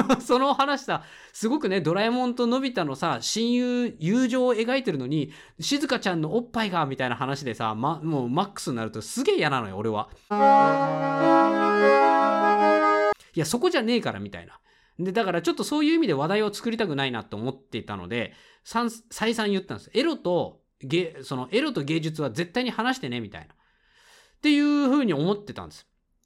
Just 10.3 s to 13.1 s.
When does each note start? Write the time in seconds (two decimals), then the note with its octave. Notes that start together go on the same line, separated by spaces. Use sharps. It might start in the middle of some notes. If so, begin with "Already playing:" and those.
Already playing: G#3
10.39 C#4
10.59 D#3
10.79 D#3
11.00 C#4
11.20 E4
11.40 G#3
11.60 G#4
11.81 C#4
12.01 E4
12.21 G#3
12.41 G#4
12.61 D#4
12.81 G#4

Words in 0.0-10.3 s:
その話した、すごくね、ドラえもんとのび太のさ、親友、友情を描いてるのに、静香ちゃんのおっぱいが、みたいな話でさ、ま、もうマックスになるとすげえ嫌なのよ、俺は。